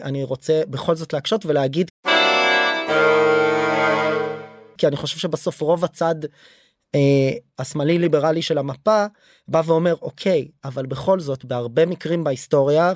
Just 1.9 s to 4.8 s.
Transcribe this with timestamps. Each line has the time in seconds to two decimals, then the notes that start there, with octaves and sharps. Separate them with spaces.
2.06 F#3 G3 A#3 C4 D4 E4
2.88 A2 D#3